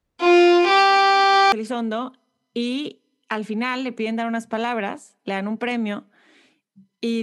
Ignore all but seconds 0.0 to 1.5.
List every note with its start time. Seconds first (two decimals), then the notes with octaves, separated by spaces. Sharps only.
0.21 F4
0.68 G4